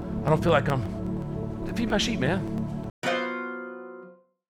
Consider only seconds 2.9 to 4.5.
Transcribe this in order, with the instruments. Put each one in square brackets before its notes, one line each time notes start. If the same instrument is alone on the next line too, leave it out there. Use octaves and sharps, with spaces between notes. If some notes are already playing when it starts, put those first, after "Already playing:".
[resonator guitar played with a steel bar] F#3 B3 F4 G#4 C5 F5